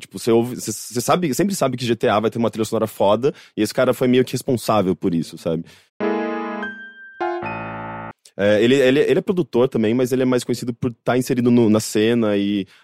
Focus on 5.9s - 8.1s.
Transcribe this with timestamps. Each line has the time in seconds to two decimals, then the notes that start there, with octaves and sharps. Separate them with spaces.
6.00 G#3 A#3 E4 G#4 A4
6.63 G6
7.21 F4 E5 F#5 G#5 F6
7.42 A1 A5 D#7